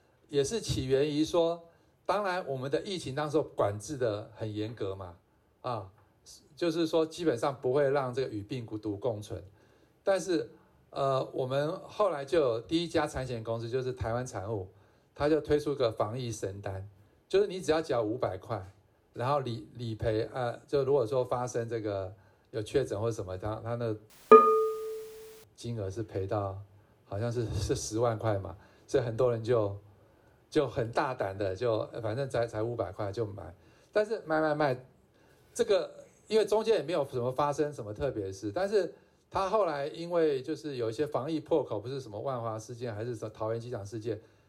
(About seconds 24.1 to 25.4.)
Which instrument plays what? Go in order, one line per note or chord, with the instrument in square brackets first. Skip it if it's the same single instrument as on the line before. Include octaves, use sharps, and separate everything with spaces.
[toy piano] A4